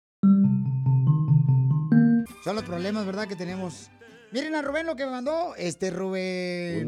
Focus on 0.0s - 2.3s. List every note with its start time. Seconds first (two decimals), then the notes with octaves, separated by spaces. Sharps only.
0.23 G3
0.44 C3
0.65 C3
0.86 C3
1.07 D#3
1.29 C3
1.49 C3
1.71 D#3
1.92 A#3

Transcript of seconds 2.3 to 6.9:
Son los problemas, ¿verdad? Que tenemos. Miren a Rubén lo que me mandó. Este Un Rubén.